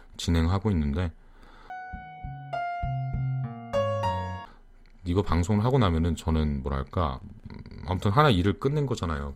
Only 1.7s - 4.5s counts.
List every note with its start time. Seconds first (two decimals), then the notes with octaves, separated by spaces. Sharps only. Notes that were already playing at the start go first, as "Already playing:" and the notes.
Already playing: F#5
1.93 D#3
2.24 C#3
2.53 F5
2.83 C3
3.13 C3
3.43 A#2
3.73 G#2 C#5
4.03 F#2 A#5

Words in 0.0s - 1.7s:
진행하고 있는데